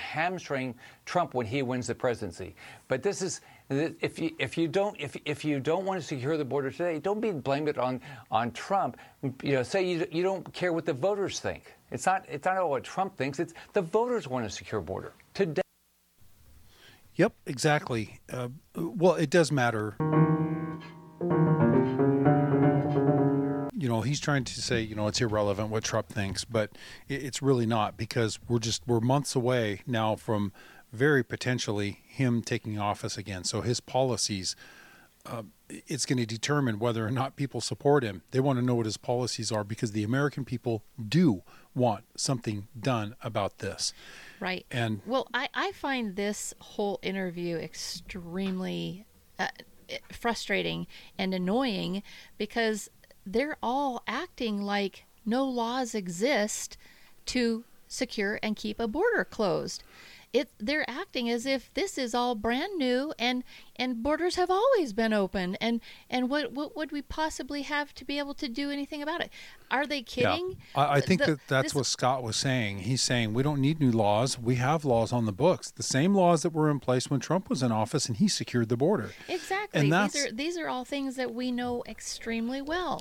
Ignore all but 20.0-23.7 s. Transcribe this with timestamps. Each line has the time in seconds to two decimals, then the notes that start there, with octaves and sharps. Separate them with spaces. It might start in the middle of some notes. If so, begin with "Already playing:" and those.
Already playing: D#3
20.13 D#3
20.16 E3
21.21 F3
21.30 D#3
21.34 E3
21.47 D#3
21.60 A#2
21.73 C3
21.99 C#3
22.25 D3
22.51 C#3
22.63 D3
22.74 C#3
22.85 D3
22.95 C#3
23.07 D3
23.18 C#3